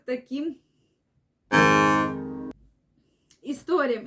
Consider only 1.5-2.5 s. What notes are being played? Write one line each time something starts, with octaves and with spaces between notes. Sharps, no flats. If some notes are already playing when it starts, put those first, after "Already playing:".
F2 G#2 D#3 G#3 D#4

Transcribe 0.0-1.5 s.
таким